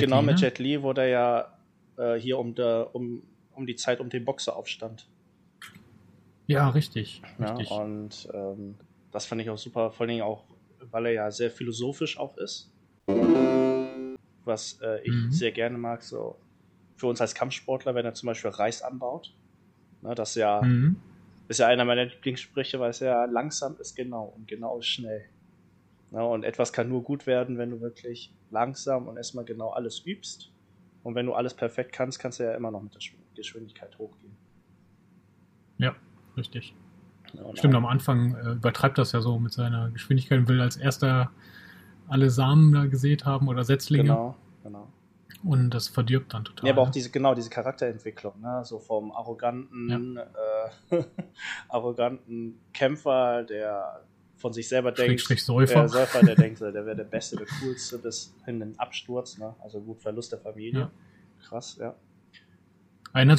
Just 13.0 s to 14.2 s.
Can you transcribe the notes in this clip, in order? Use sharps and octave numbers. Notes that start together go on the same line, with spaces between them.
G2
A#2
F2
E3
C3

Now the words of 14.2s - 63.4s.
was äh, ich Mhm. sehr gerne mag. So für uns als Kampfsportler, wenn er zum Beispiel Reis anbaut, ne, das ja mhm. ist ja einer meiner Lieblingssprüche, weil es ja langsam ist genau und genau ist schnell. Ne, und etwas kann nur gut werden, wenn du wirklich langsam und erstmal genau alles übst. Und wenn du alles perfekt kannst, kannst du ja immer noch mit der Schw- Geschwindigkeit hochgehen. Ja, richtig. Ja, Stimmt, am Anfang äh, übertreibt das ja so mit seiner Geschwindigkeit und will als erster alle Samen da gesät haben oder Setzlinge Genau, genau. und das verdirbt dann total. Ja, aber auch ne? diese, genau, diese Charakterentwicklung, ne? So vom arroganten, äh, arroganten Kämpfer, der von sich selber denkt, Schrägstrich Säufer. Der Säufer, der denkt, der wäre der Beste, der Coolste, bis hin den Absturz, ne? Also gut, Verlust der Familie. Ja. Krass, ja. Erinnert